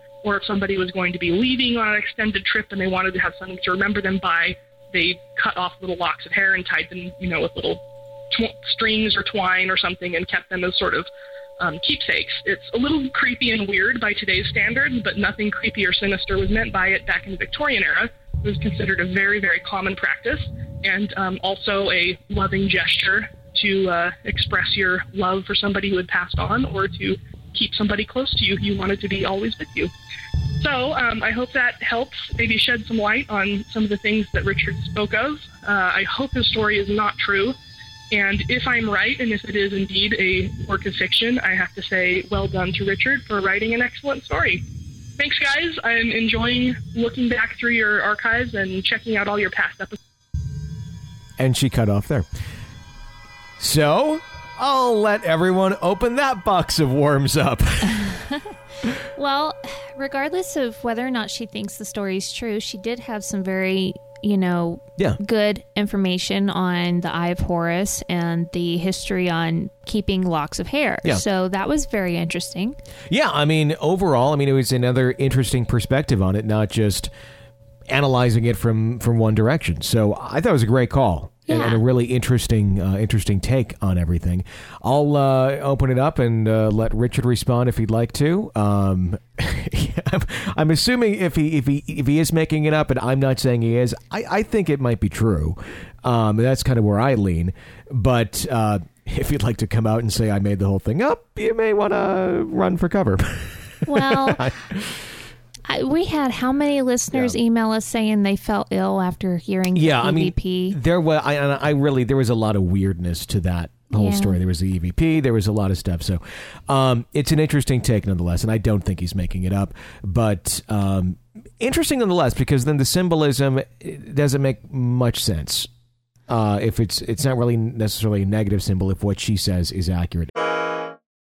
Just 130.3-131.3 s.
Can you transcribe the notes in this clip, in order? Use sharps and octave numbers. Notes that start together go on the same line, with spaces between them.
E3 A#3 C#4 G#4 D#5